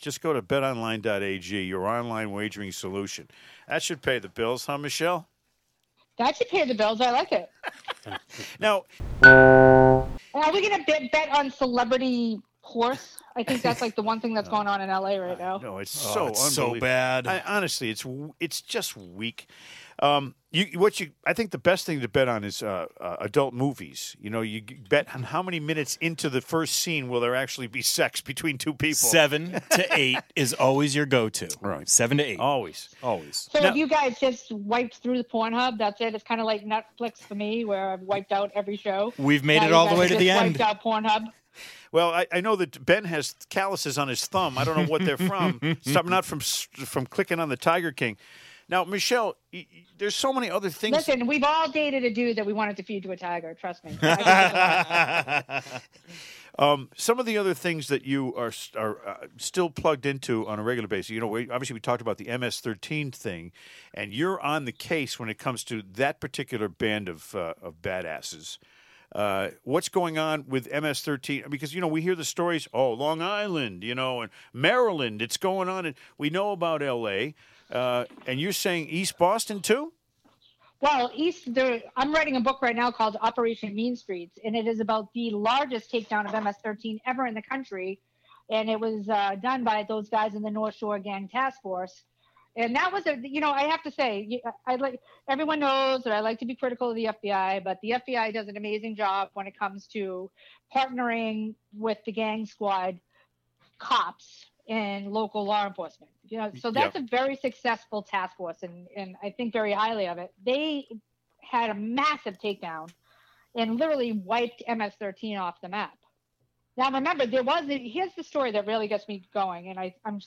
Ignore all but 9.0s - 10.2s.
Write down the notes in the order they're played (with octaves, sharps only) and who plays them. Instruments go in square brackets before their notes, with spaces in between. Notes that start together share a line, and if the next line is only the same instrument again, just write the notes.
[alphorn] C3 [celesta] F#6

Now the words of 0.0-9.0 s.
Just go to betonline.ag, your online wagering solution. That should pay the bills, huh, Michelle? That should pay the bills. I like it. Now,